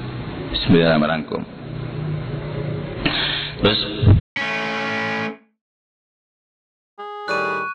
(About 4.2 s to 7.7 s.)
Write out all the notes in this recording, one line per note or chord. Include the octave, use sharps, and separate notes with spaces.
A3 C#4
G#4
A2 D#3 G3 C#6 F#6 D#7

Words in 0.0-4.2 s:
Bismillah merangkum. Terus